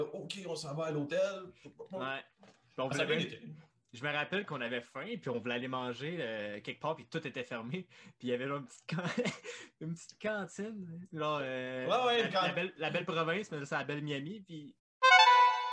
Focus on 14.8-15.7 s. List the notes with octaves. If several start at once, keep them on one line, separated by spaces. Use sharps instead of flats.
C5
F#5
A5
B4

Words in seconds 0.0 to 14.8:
ok, on s'en va à l'hôtel. Ouais. On Ça a voulait bien. Je me rappelle qu'on avait faim, puis on voulait aller manger euh, quelque part, puis tout était fermé. Puis il y avait là, une, petite une petite cantine. Euh, ouais, ouais, la, belle, la, belle, province, mais c'est la belle Miami. Puis